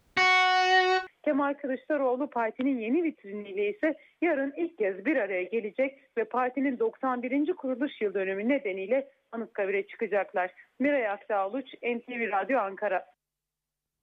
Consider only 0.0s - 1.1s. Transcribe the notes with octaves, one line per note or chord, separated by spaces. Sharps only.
F#4